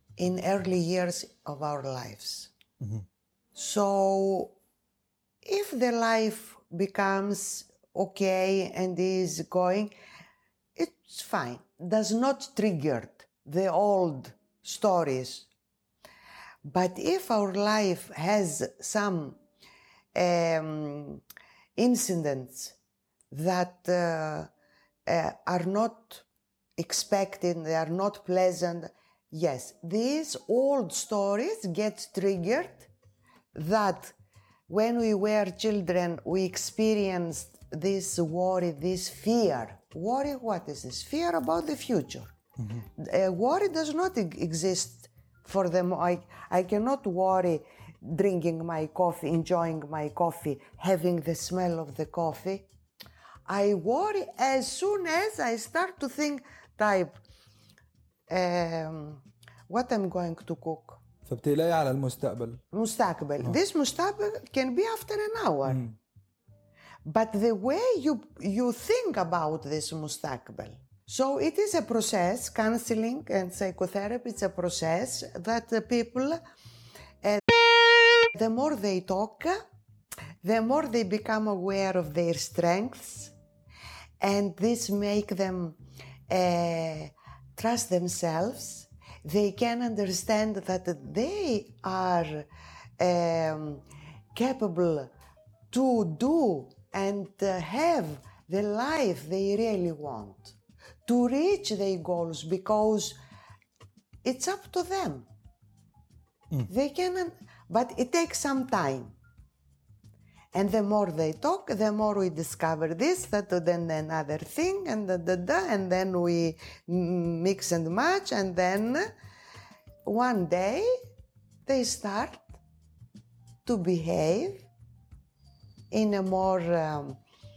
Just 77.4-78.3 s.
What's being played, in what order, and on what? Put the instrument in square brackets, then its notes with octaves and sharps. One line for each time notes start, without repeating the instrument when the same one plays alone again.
[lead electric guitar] A#4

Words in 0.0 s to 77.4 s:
in early years of our lives. So, if the life becomes okay and is going, it's fine. Does not trigger the old stories. But if our life has some um, incidents that uh, uh, are not expected, they are not pleasant. Yes, these old stories get triggered that when we were children, we experienced this worry, this fear. Worry, what is this? Fear about the future. Uh, worry does not exist for them. I, I cannot worry drinking my coffee, enjoying my coffee, having the smell of the coffee. I worry as soon as I start to think, type, um, what I'm going to cook. فبتقلقي على المستقبل مستقبل. This مستقبل can be after an hour. But the way you you think about this مستقبل So it is a process, counseling and psychotherapy, it's a process that the people, uh,